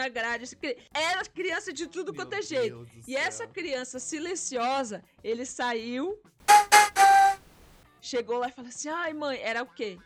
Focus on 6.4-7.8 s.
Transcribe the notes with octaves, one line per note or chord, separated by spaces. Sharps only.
G#5
G#5
G5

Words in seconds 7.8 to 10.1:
chegou lá e falou assim: Ai, mãe, era o quê?